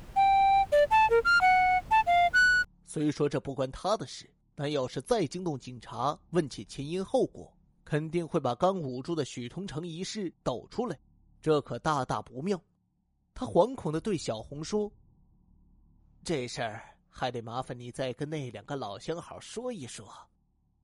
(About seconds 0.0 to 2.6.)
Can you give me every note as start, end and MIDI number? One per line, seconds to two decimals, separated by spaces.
0.16 0.62 79
0.72 0.84 74
0.91 1.08 81
1.10 1.19 70
1.25 1.41 89
1.41 1.78 78
1.91 2.01 81
2.07 2.27 77
2.34 2.61 90